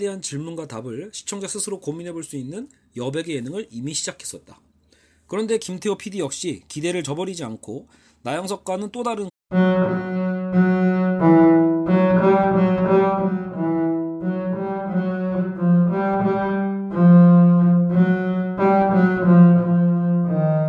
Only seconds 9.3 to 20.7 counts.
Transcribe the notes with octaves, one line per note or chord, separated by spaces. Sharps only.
F#3
F#3
F#3
E3
F#3
G3
F#3
G3
F#3
E3
F#3
G3
F#3
F3
G3
G3
F3
F#3
G3
F#3
F3
F3
D#3